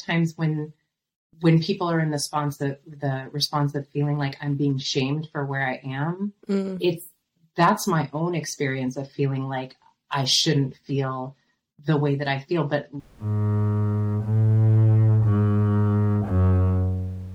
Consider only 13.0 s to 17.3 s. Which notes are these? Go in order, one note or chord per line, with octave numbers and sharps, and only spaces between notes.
G#2
A2
G#2
F#2